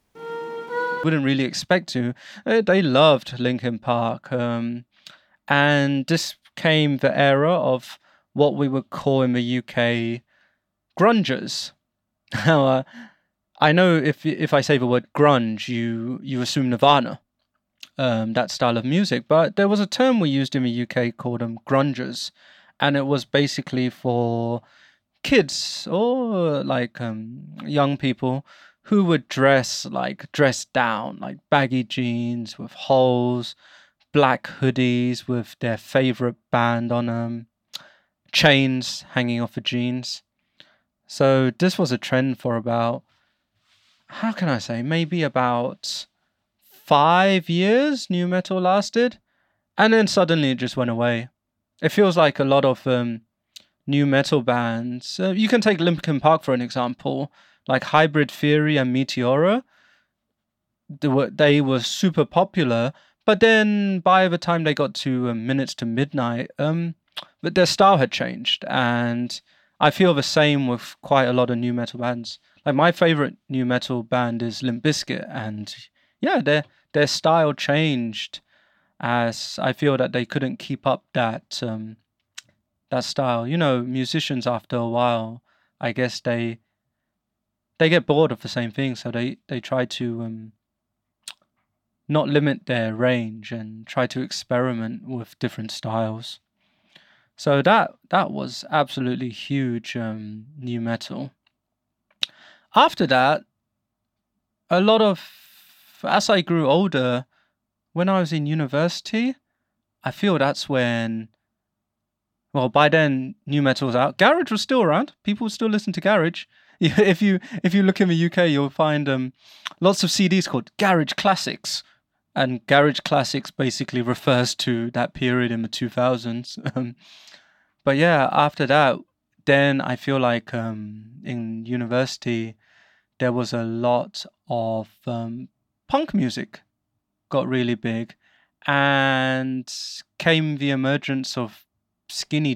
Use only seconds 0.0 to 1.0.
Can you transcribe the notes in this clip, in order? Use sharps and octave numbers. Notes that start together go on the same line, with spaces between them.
A#4
B4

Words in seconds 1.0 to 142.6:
wouldn't really expect to, eh, they loved Linkin Park. Um, and this came the era of what we would call in the UK grungers. Now, uh, I know if if I say the word grunge, you you assume Nirvana, um, that style of music. But there was a term we used in the UK called um, grungers, and it was basically for kids or like um, young people who would dress like dress down, like baggy jeans with holes, black hoodies with their favorite band on them, chains hanging off the jeans. So this was a trend for about how can I say, maybe about five years nu metal lasted, and then suddenly it just went away. It feels like a lot of um, nu metal bands. Uh, you can take Linkin Park for an example, like Hybrid Theory and Meteora. They were, they were super popular, but then by the time they got to um, Minutes to Midnight, um, their style had changed, and I feel the same with quite a lot of nu metal bands like my favorite nu metal band is Limp Bizkit, and yeah, their their style changed as I feel that they couldn't keep up that um, that style. You know, musicians after a while, I guess they they get bored of the same thing, so they they try to um, not limit their range and try to experiment with different styles. So that that was absolutely huge um, nu metal after that, a lot of as I grew older, when I was in university, I feel that's when well by then nu metal was out. Garage was still around. People still listen to garage. If you if you look in the UK, you'll find um, lots of CDs called Garage Classics, and Garage Classics basically refers to that period in the 2000s. Um, but yeah, after that, then I feel like um, in university, there was a lot of um, punk music got really big and came the emergence of skinny